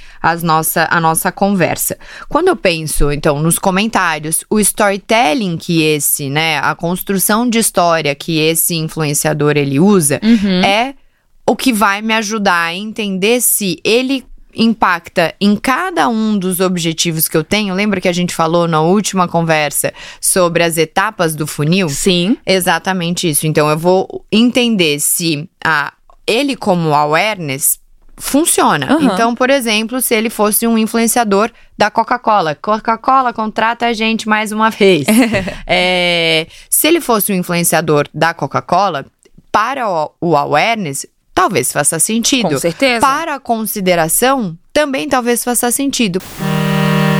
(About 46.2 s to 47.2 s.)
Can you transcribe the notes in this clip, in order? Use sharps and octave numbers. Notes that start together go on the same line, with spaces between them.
D#3 G3